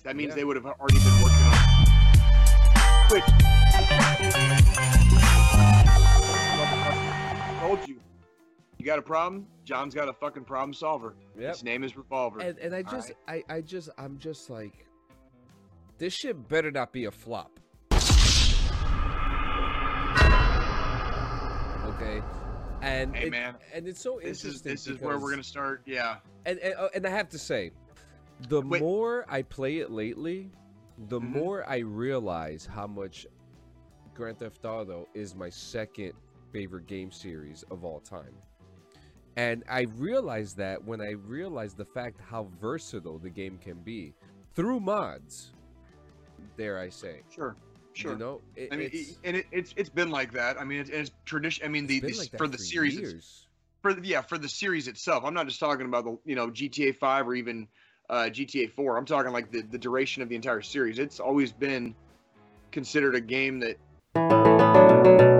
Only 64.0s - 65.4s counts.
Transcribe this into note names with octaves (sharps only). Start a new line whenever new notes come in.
E3
A2 B3
E3 A3
A2 B3
F#3 D4
B2
F#3
B2